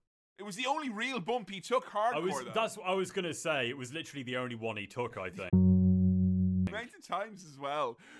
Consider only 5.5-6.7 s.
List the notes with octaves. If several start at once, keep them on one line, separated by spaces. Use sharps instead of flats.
F#2 F#3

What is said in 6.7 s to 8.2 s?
amount of times as well